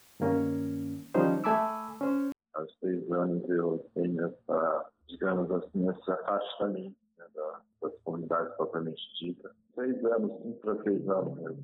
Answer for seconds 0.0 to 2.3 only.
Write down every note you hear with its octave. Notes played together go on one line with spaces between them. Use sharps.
G2 D#3 A#3 C#4
D#3 F3 G3 C#4 D#4 C5
A3 G#5 A5 B5 D6 E6
C#4 C5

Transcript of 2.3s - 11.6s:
aos seis anos eu tenho essa, digamos assim, esse afastamento né, da, das comunidades propriamente ditas. Seis anos, cinco para seis anos.